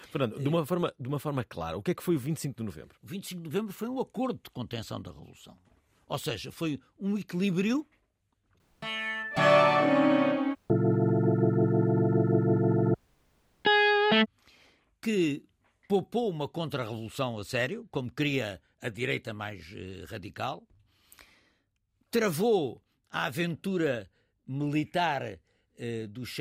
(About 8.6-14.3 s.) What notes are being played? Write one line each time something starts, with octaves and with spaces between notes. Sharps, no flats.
A3
A#2 D3 F#3 D5 E5 A5
C4 C#4 D#4
A#2 C#3 F#3 E4 F4 A4
G#4
A3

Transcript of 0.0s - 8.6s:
Fernando, de uma, forma, de uma forma clara, o que é que foi o 25 de novembro? O 25 de novembro foi um acordo de contenção da Revolução. Ou seja, foi um equilíbrio